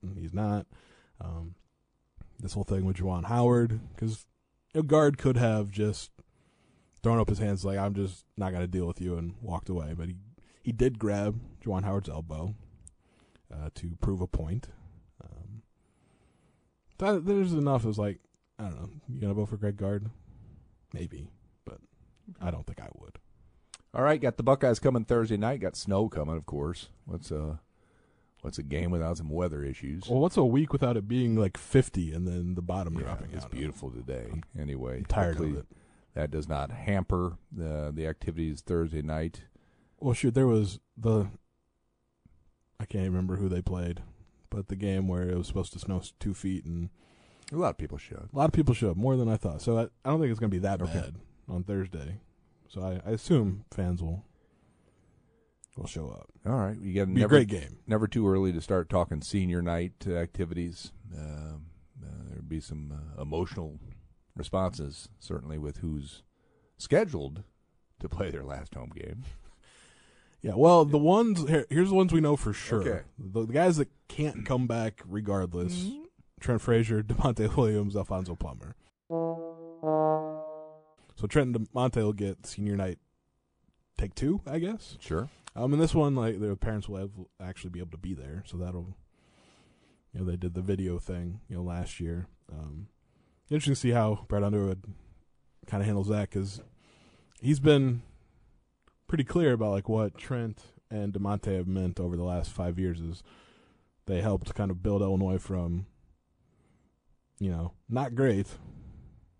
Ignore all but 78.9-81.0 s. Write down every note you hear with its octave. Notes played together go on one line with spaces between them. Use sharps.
E3
D#3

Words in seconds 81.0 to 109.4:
So Trent and Da'Monte will get senior night take two, I guess. Sure. Um, and this one, like their parents will have, actually be able to be there, so that'll, you know, they did the video thing, you know, last year. Um, interesting to see how Brad Underwood kind of handles that because he's been pretty clear about like what Trent and Da'Monte have meant over the last five years. Is they helped kind of build Illinois from, you know, not great,